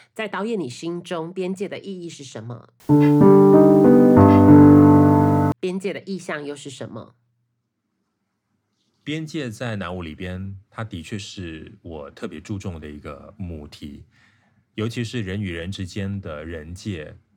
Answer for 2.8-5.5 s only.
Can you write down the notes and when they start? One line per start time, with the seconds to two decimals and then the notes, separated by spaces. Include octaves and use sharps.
2.89 D3
3.21 G3
3.53 D#4
3.84 B3
4.16 G2
4.48 D3